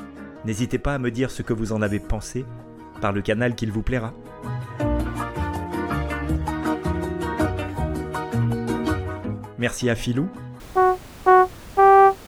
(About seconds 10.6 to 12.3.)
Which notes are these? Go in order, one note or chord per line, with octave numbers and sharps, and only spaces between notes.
F#4
F#4
G4